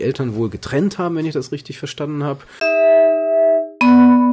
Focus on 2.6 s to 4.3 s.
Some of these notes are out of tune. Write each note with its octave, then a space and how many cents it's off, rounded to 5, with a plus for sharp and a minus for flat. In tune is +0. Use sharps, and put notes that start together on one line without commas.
D#4 +20 G4 +45 E5 -10
B3 +0 D5 +0 B5 +15